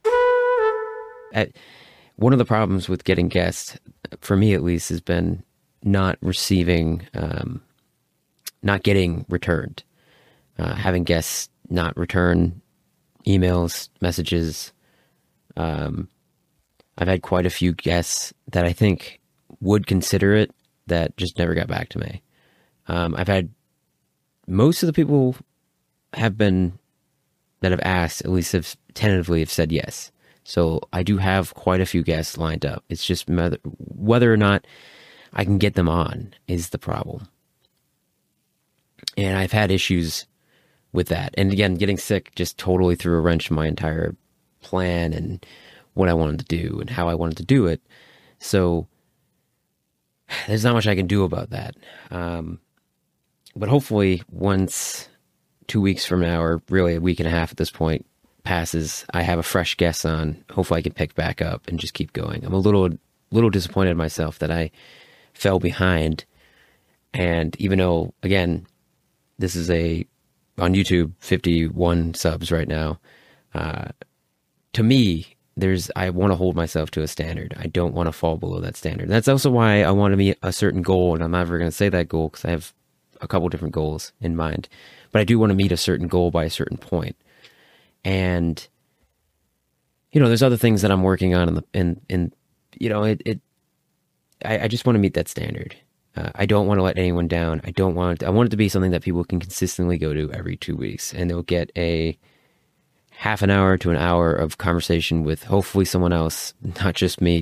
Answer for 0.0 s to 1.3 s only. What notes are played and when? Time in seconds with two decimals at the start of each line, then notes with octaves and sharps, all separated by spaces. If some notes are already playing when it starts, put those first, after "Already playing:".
0.05 A4
0.11 B4
0.58 A4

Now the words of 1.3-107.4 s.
I, one of the problems with getting guests, for me at least, has been not receiving, um, not getting returned uh, having guests not return emails, messages. Um, I've had quite a few guests that I think would consider it that just never got back to me. Um, I've had most of the people have been that have asked, at least have tentatively have said yes. So I do have quite a few guests lined up. It's just whether or not I can get them on is the problem. And I've had issues with that. And again, getting sick just totally threw a wrench in my entire plan and what I wanted to do and how I wanted to do it. So there's not much I can do about that. Um, but hopefully, once two weeks from now, or really a week and a half at this point, passes, I have a fresh guest on. Hopefully, I can pick back up and just keep going. I'm a little, little disappointed in myself that I fell behind. And even though, again, this is a on YouTube, 51 subs right now. Uh, to me, there's I want to hold myself to a standard. I don't want to fall below that standard. That's also why I want to meet a certain goal, and I'm never going to say that goal because I have a couple different goals in mind. But I do want to meet a certain goal by a certain point, and you know, there's other things that I'm working on in the in in you know it it I, I just want to meet that standard. Uh, I don't want to let anyone down. I don't want I want it to be something that people can consistently go to every two weeks, and they'll get a half an hour to an hour of conversation with hopefully someone else, not just me